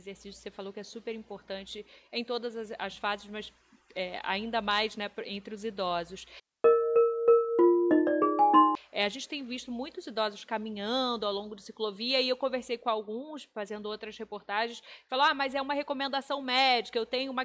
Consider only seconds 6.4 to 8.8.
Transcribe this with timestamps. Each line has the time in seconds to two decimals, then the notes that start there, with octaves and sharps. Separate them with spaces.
6.64 A#4 D#5
6.96 A#4
7.28 A#4
7.59 F4
7.91 D#4 D#5
8.07 D5
8.22 G#4
8.39 G#5
8.54 D#4 C6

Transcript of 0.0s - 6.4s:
exercícios, você falou que é super importante em todas as, as fases, mas é, ainda mais né, entre os idosos.